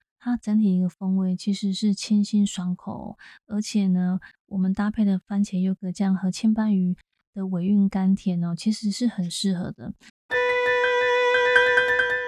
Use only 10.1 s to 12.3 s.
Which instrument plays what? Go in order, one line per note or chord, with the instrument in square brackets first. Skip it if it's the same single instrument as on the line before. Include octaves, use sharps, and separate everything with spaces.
[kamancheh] B4 [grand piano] A6
[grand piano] B6
A6
G6
A6
G6
A6
G6
A6
G6
A6
G6
A6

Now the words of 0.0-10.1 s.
它整体一个风味其实是清新爽口，而且呢，我们搭配的番茄优格酱和青斑鱼的尾韵甘甜哦，其实是很适合的。